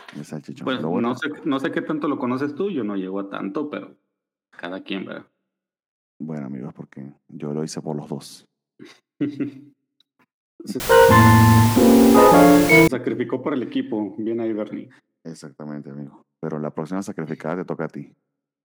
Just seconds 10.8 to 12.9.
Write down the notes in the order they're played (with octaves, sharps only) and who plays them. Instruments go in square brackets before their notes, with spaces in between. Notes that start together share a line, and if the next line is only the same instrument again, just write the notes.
[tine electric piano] A#4 C5 A#5 F#6
F2 A2 A#3 A5 C6 A6
A#3 C4 C#4 F4 G4 B4
G#4 B4 C5 D#5 A5
F3 D4 A4 C#5 F5
E3 E4 A#4 C#7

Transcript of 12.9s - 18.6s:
sacrificó por el equipo. Bien ahí, Bernie. Exactamente, amigo. Pero la próxima sacrificada te toca a ti.